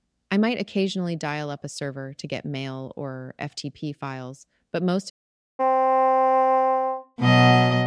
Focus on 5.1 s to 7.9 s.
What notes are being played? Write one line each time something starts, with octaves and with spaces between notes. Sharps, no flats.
C4
B2 F#3 D#5